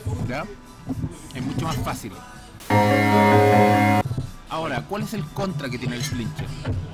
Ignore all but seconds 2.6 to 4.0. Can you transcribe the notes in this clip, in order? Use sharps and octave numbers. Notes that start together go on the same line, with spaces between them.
G#2
C#4
G#3
G#2
G#2
C#4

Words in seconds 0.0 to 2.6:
¿Ya? Es mucho más fácil.